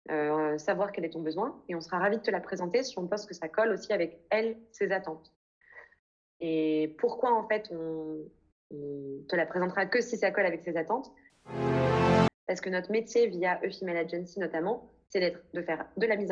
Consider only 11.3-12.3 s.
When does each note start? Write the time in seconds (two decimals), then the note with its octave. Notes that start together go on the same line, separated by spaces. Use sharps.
11.44 E2 C3 F3 A3 G#4
11.76 A4